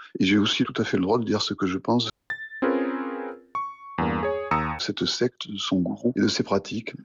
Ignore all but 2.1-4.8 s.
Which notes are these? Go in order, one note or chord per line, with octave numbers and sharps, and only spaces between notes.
A6
C4 C#4 F4 G#4 A#4 B4
C#6
E2 G2 A#3
G#4 C#5
D#2 A#5 D#6 E6 C#7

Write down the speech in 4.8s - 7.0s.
cette secte, de son gourou et de ses pratiques.